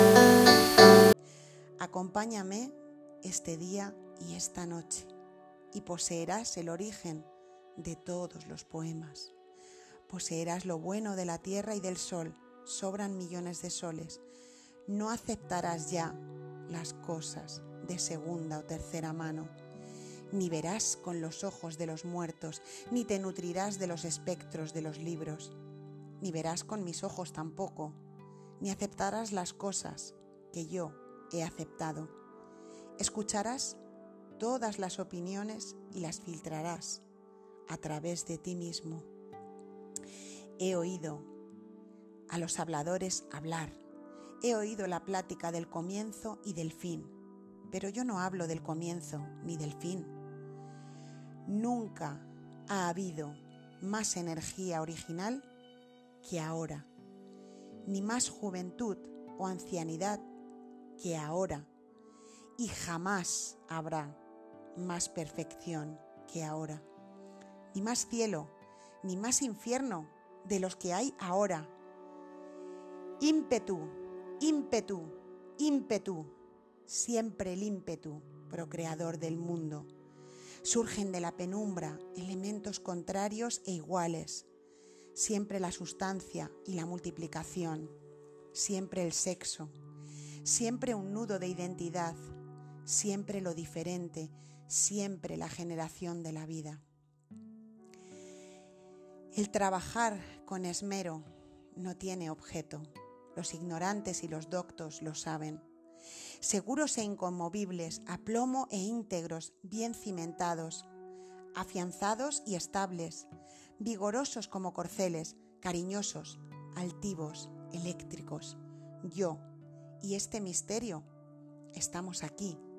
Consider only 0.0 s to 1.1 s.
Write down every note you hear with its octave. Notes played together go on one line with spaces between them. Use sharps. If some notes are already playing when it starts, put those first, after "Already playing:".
Already playing: A2 G3
B3
D4 F#4
A2 G3 D4 F#4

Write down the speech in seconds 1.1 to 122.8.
Acompáñame este día y esta noche y poseerás el origen de todos los poemas. Poseerás lo bueno de la tierra y del sol sobran millones de soles, no aceptarás ya las cosas de segunda o tercera mano, ni verás con los ojos de los muertos, ni te nutrirás de los espectros de los libros, ni verás con mis ojos tampoco, ni aceptarás las cosas que yo he aceptado. Escucharás todas las opiniones y las filtrarás a través de ti mismo. He oído a los habladores hablar. He oído la plática del comienzo y del fin, pero yo no hablo del comienzo ni del fin. Nunca ha habido más energía original que ahora, ni más juventud o ancianidad que ahora, y jamás habrá más perfección que ahora, ni más cielo, ni más infierno de los que hay ahora Ímpetu, ímpetu, ímpetu, siempre el ímpetu, procreador del mundo. Surgen de la penumbra elementos contrarios e iguales, siempre la sustancia y la multiplicación, siempre el sexo, siempre un nudo de identidad, siempre lo diferente, siempre la generación de la vida. El trabajar con esmero no tiene objeto los ignorantes y los doctos lo saben. Seguros e inconmovibles, a plomo e íntegros, bien cimentados, afianzados y estables, vigorosos como corceles, cariñosos, altivos, eléctricos. Yo y este misterio estamos aquí,